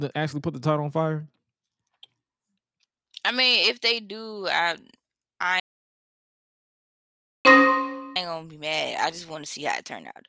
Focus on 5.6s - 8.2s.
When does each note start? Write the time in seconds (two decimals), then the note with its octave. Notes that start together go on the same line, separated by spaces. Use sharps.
7.45 C#4 C5 C6 D#6 A#6